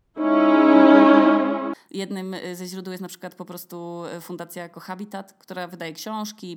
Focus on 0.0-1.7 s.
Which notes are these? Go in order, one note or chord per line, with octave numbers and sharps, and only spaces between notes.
G#3 C#4 D#4 E4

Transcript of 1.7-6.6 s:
Jednym y, ze źródeł jest na przykład po prostu y, fundacja Cohabitat, która wydaje książki,